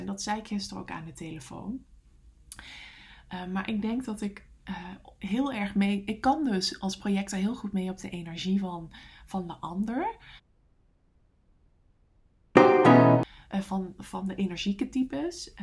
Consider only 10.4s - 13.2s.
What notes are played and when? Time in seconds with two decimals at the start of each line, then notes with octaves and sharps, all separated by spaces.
12.57 D#4 F#4 G4 C5
12.85 B2 E3 A3 B3 C#4 D#4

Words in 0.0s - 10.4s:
En dat zei ik gisteren ook aan de telefoon. Uh, maar ik denk dat ik heel erg mee. Ik kan dus als projector heel goed mee op de energie van, van de ander.